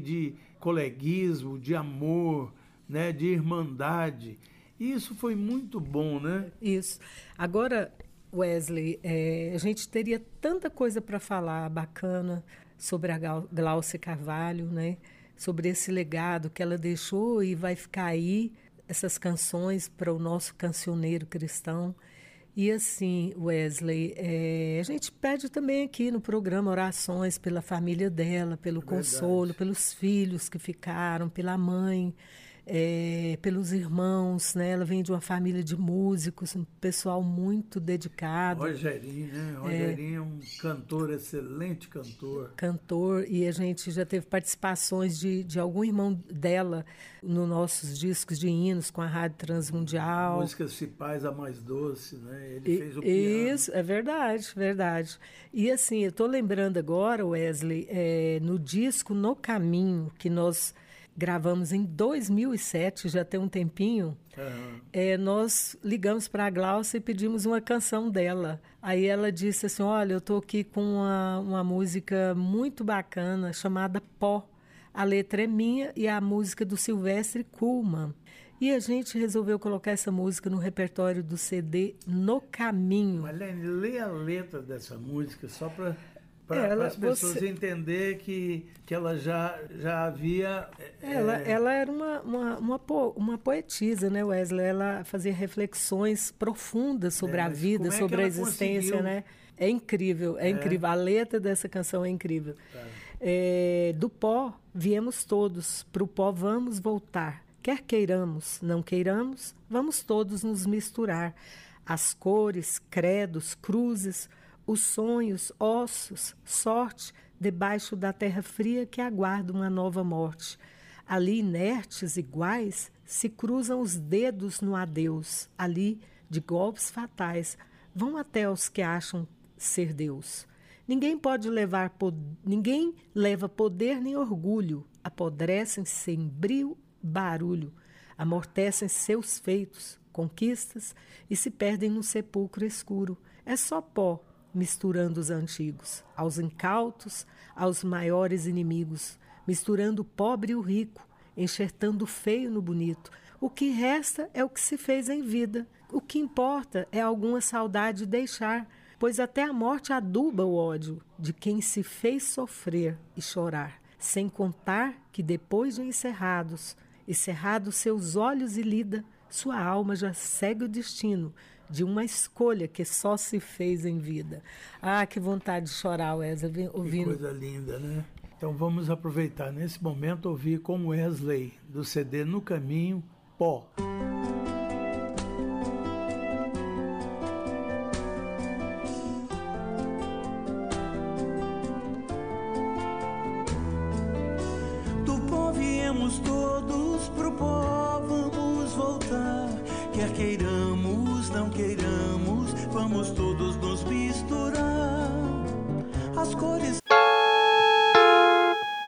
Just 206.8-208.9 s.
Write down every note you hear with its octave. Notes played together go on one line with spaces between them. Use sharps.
A4 C#5 F5 G#5
F4 G#4 A4